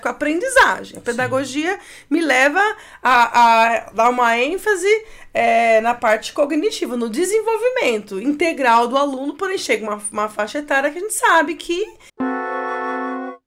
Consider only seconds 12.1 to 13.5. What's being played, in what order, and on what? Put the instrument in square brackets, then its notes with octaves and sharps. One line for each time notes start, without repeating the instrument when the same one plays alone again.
[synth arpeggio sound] C4 [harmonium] F#4 [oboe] A4 [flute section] B4 F5 C#6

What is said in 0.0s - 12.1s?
Com a aprendizagem. A pedagogia sim. me leva a, a dar uma ênfase é, na parte cognitiva, no desenvolvimento integral do aluno, porém chega uma, uma faixa etária que a gente sabe que